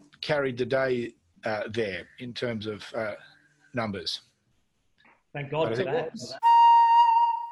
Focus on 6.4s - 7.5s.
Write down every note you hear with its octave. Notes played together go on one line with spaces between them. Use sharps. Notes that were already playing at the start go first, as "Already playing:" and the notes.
A#5